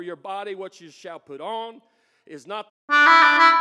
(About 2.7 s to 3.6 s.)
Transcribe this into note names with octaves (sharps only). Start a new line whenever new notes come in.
D4
E4
D4
E4